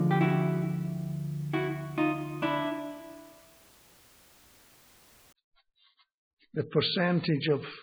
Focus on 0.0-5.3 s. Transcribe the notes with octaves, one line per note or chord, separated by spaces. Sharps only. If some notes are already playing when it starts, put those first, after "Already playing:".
Already playing: D2 D3 F3 G#3
G4
E4 F#4
E4 F#4
D#4 F4
D4 E4